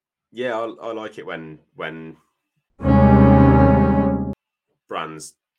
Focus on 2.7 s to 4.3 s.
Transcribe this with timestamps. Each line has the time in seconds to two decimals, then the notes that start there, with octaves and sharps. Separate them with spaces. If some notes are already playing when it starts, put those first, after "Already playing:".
2.82 D#2 C3 G3 G#3 C#4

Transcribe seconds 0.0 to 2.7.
Yeah, I, I like it when when